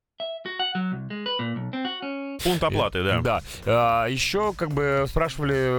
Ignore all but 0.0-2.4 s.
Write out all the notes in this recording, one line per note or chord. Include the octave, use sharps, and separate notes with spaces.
E5
F#4
F#5
F#3
C2
G#3
B4
A#2
B1
C4
F#4
C#4